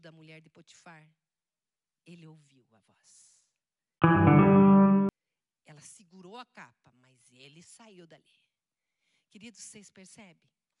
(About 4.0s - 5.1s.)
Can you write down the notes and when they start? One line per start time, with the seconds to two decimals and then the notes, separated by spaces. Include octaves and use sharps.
4.04 E3
4.15 G2
4.27 D3
4.39 G3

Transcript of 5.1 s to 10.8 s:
Ela segurou a capa, mas ele saiu dali. Queridos, vocês percebem?